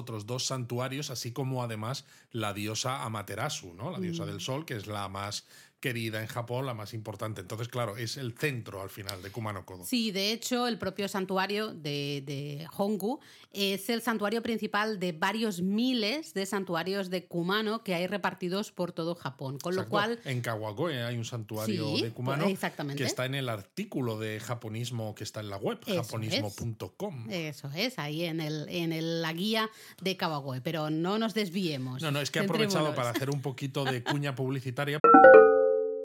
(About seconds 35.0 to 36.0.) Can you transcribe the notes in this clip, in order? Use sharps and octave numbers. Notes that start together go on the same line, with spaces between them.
A#4
C#4
C5
A4